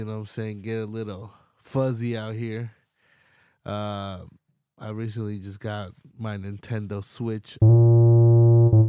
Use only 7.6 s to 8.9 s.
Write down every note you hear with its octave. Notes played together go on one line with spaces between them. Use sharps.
A2
A#2
A2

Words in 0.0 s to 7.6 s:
know what I'm saying? Get a little fuzzy out here. Uh, I recently just got my Nintendo Switch